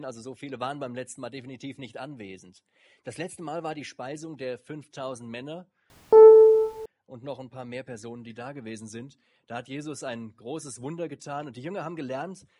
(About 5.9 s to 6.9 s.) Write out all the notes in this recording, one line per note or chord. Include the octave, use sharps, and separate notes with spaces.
A4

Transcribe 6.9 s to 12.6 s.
und noch ein paar mehr Personen, die da gewesen sind. Da hat Jesus ein großes Wunder getan und die Jünger haben gelernt,